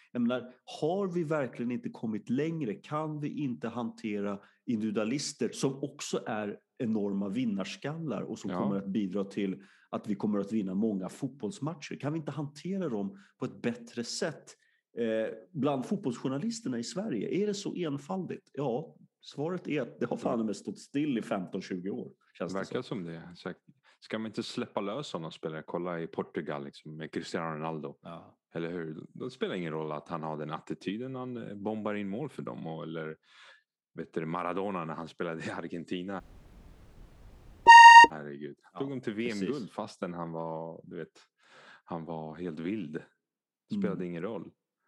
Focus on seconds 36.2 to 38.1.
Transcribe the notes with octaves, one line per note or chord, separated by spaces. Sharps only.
A#5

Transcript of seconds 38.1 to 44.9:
Herregud. Han tog dem till VM-guld fastän han var, du vet, han var helt vild. Det spelade mm. ingen roll.